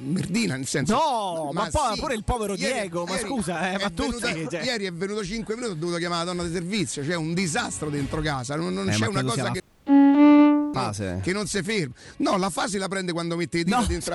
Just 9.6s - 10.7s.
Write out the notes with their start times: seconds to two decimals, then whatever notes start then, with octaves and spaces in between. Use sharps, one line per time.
9.89 C#4
10.17 D4